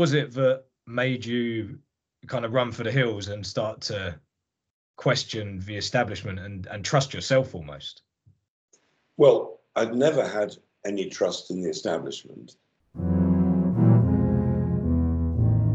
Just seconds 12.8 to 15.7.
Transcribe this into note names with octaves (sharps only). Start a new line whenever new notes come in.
F2 E3 F#3
A#2 E3 F#3 G3
C2 F2 B2 F3 G#3
E2
A1 D#3